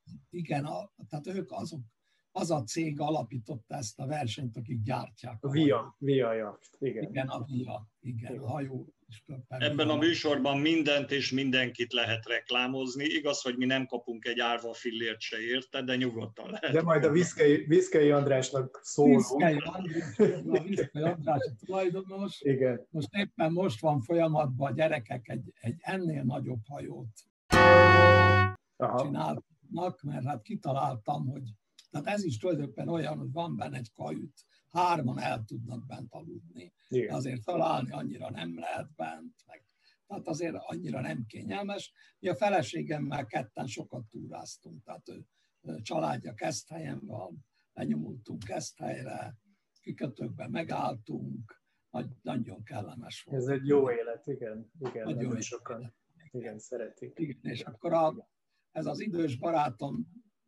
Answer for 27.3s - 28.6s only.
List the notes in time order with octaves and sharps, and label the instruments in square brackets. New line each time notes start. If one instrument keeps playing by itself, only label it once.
[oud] E2 F3 [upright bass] G2 [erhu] F#4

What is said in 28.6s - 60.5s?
Aha. Csinálnak, mert hát kitaláltam, hogy tehát ez is tulajdonképpen olyan, hogy van benne egy kajüt, hárman el tudnak bent aludni. Igen. Azért találni annyira nem lehet bent, meg tehát azért annyira nem kényelmes. Mi a feleségemmel ketten sokat túráztunk, tehát ő, családja Keszthelyen van, lenyomultunk Keszthelyre, kikötőkben megálltunk, nagy, nagyon kellemes volt. Ez egy jó élet, igen, igen, nagyon, nagyon sokan élet. igen, szeretik. Igen, és akkor a, ez az idős barátom